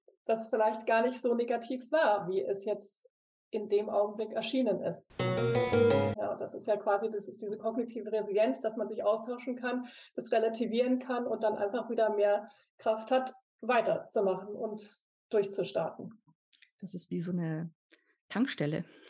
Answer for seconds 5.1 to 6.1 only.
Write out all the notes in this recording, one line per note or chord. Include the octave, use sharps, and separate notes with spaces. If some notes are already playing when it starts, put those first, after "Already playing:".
B2 F#3
B2 A#3
A#2 B3
G#2 A#3
C#3